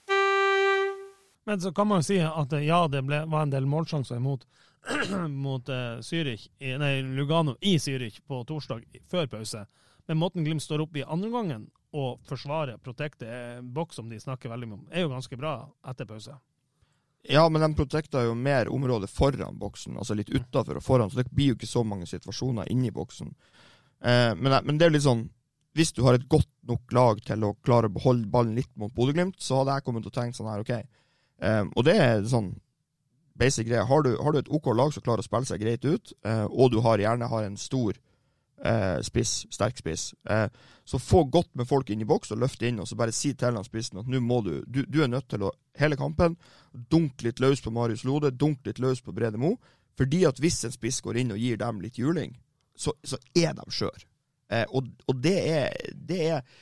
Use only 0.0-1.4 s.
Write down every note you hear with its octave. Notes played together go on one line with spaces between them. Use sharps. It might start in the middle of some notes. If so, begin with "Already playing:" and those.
G4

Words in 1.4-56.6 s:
Men så kan man jo si at ja, det ble, var en del målsjanser imot mot uh, Zürich, nei, Lugano i Zürich på torsdag før pause. Men måten Glimt står opp i andre gangen og forsvarer Protecte, eh, boks som de snakker veldig om, er jo ganske bra etter pause. Ja, men de protekter jo mer området foran boksen, altså litt utafor og foran, så det blir jo ikke så mange situasjoner inni boksen. Eh, men, men, det er litt sånn Hvis du har et godt nok lag til å klare å beholde ballen litt mot Bodø-Glimt, så hadde jeg kommet til å tenke sånn her, OK. Eh, og det er sånn basic greie. Har du, har du, et OK lag som klarer å spille seg greit ut, eh, og du har, gjerne har en stor eh, spiss, sterk spiss, eh, så få godt med folk inn i boks og løfte inn, og så bare si til han spissen at nå må du, du, du er nødt til å hele kampen dunke litt løs på Marius Lode, dunke litt løs på Brede Mo, fordi at hvis en spiss går inn og gir dem litt juling, så, så er de skjør. Eh, og, og det, er, det, er,